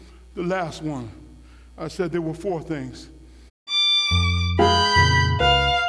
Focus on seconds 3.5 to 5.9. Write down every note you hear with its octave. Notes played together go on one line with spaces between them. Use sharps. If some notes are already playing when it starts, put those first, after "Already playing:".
D6
F2
G#3 F5 G5 B5 G6
F2 A#2 C#3
C#2 B4 F5